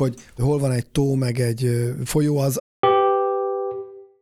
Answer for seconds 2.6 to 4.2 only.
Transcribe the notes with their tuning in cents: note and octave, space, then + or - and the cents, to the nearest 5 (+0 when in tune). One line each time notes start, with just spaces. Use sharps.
G4 +0 B4 +20